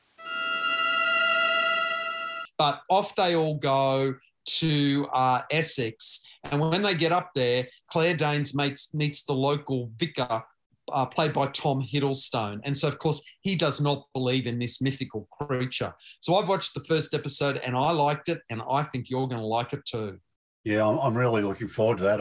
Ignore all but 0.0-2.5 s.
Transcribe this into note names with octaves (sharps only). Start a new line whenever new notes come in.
E5 F6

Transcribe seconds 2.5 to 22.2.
But off they all go to uh, Essex. And when they get up there, Claire Danes meets, meets the local vicar, uh, played by Tom Hiddleston. And so, of course, he does not believe in this mythical creature. So I've watched the first episode and I liked it, and I think you're going to like it too. Yeah, I'm really looking forward to that.